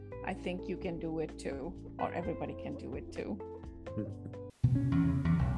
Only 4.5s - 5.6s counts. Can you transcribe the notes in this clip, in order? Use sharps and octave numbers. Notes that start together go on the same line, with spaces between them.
B2
C#4
E2
C#3
E2
B1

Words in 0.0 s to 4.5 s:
i think you can do it too or everybody can do it too mm-hmm.